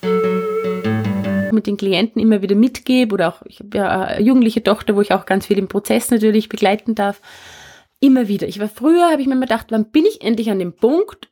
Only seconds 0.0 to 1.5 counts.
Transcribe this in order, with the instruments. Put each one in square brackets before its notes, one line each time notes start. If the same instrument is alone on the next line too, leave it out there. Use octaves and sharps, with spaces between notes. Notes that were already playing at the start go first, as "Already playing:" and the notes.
[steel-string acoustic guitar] F#3 [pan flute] A4
[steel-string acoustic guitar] F#3
F#3
A2
G2
[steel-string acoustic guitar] G2 [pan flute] D5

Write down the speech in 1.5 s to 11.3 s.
mit den Klienten immer wieder mitgebe oder auch, ich habe ja eine jugendliche Tochter, wo ich auch ganz viel im Prozess natürlich begleiten darf. Immer wieder. Ich war früher, habe ich mir immer gedacht, wann bin ich endlich an dem Punkt,